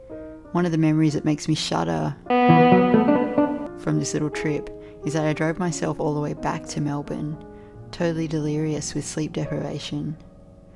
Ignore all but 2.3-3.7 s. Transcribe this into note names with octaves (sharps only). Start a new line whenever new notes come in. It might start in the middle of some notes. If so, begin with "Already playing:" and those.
Already playing: B3
E3
F#3
A3
D4
B3
D4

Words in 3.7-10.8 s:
from this little trip is that I drove myself all the way back to Melbourne, totally delirious with sleep deprivation.